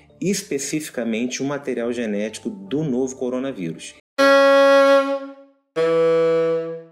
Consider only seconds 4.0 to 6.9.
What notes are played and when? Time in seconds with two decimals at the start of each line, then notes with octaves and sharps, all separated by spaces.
4.19 C#4
5.77 E3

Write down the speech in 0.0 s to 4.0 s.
especificamente o material genético do novo coronavírus.